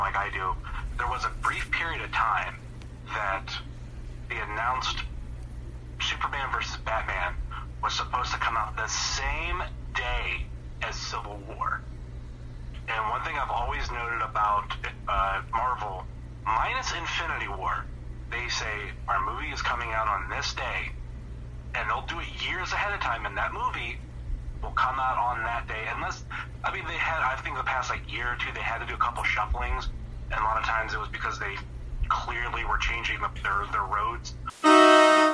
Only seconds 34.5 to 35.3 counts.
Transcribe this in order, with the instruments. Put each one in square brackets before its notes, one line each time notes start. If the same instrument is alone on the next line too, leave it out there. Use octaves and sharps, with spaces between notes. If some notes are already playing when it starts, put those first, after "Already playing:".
[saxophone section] D#4 [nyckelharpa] F#4 E5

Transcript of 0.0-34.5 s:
of like I do. There was a brief period of time that the announced Superman versus Batman was supposed to come out the same day as Civil War. And one thing I've always noted about uh, Marvel, minus Infinity War, they say our movie is coming out on this day, and they'll do it years ahead of time, and that movie will come out on that day. Unless, I mean, they had, I think the past like year or two, they had to do a couple shufflings, and a lot of times it was because they clearly were changing the, their their roads,